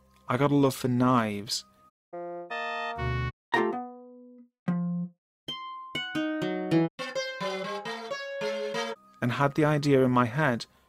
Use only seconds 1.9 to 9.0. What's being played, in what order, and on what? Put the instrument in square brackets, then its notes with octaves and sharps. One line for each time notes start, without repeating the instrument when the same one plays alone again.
[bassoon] F3
[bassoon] A#3 [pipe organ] D#5 A5
[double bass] D2 B2 [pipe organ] F#4
[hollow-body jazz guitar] A3 F4 G4 A4 F5 A#5
B3
F3
[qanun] C6
F#5
D#4
F#3
E3
[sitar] B3
C5
F#3
G3
A3
C#5
G#3
A3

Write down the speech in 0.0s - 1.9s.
I got a love for knives